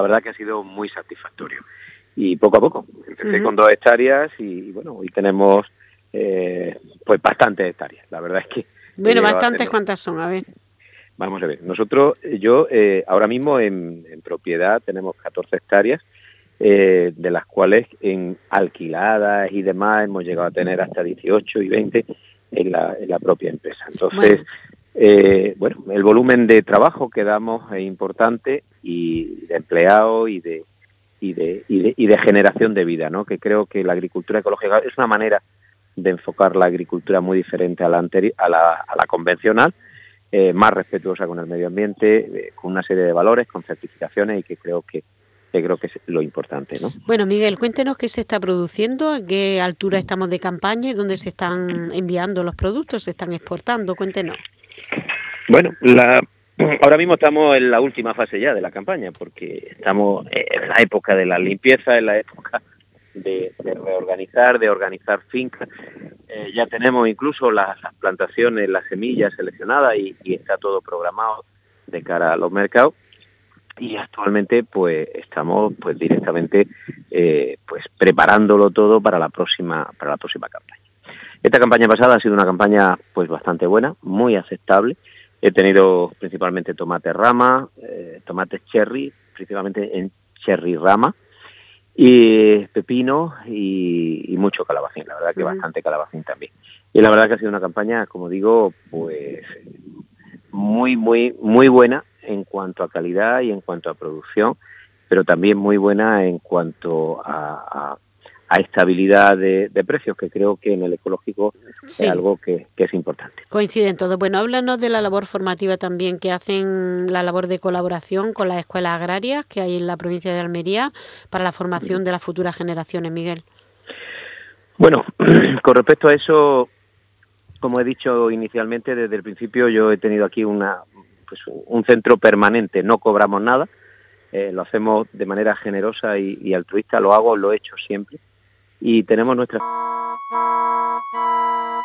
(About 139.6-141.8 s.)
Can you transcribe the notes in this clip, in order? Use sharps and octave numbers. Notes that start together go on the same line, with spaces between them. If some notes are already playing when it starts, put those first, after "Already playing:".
Already playing: A#3 E4 C#6
A#3 E4
A#3 E4 B5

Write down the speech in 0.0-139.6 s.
verdad que ha sido muy satisfactorio. Y poco a poco, empecé con dos hectáreas y, bueno, hoy tenemos eh, pues bastantes hectáreas. La verdad es que... Bueno, bastantes, ¿cuántas son? A ver. Vamos a ver, nosotros, yo eh, ahora mismo en, en, propiedad tenemos 14 hectáreas, eh, de las cuales en alquiladas y demás hemos llegado a tener hasta 18 y 20 en la, en la propia empresa. Entonces, eh, bueno, el volumen de trabajo que damos es importante y de empleado y de, y de, y de, y de generación de vida, ¿no? Que creo que la agricultura ecológica es una manera de enfocar la agricultura muy diferente a la, a la, a la convencional, eh, más respetuosa con el medio ambiente, eh, con una serie de valores, con certificaciones y que creo que que creo que es lo importante. ¿no? Bueno, Miguel, cuéntenos qué se está produciendo, a qué altura estamos de campaña y dónde se están enviando los productos, se están exportando, cuéntenos. Bueno, la, ahora mismo estamos en la última fase ya de la campaña, porque estamos en la época de la limpieza, en la época de, de reorganizar, de organizar fincas. Eh, ya tenemos incluso las, las, plantaciones, las semillas seleccionadas y, y está todo programado de cara a los mercados y actualmente pues estamos pues directamente eh, pues preparándolo todo para la próxima para la próxima campaña. Esta campaña pasada ha sido una campaña pues bastante buena muy aceptable. He tenido principalmente tomate rama eh, tomates cherry principalmente en cherry rama y pepino y, y mucho calabacín la verdad que sí. bastante calabacín también. Y la verdad que ha sido una campaña como digo pues muy muy muy buena en cuanto a calidad y en cuanto a producción, pero también muy buena en cuanto a, a, a estabilidad de, precios, que creo que en el ecológico es algo que, es importante. Coinciden todos. Bueno, háblanos de la labor formativa también que hacen la labor de colaboración con las escuelas agrarias que hay en la provincia de Almería para la formación de las futuras generaciones, Miguel. Bueno, con respecto a eso, como he dicho inicialmente, desde el principio yo he tenido aquí una, pues, un centro permanente, no cobramos nada, eh, lo hacemos de manera generosa y, altruista, lo hago, lo he hecho siempre y tenemos nuestra